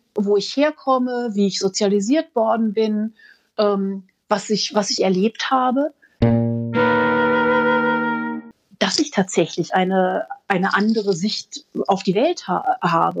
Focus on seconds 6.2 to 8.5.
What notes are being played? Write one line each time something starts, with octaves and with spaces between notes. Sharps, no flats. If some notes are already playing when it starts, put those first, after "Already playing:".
A#2
A#3 D#4 A#4 B4 C#5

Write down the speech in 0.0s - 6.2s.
wo ich herkomme, wie ich sozialisiert worden bin, ähm, was ich, was ich erlebt habe,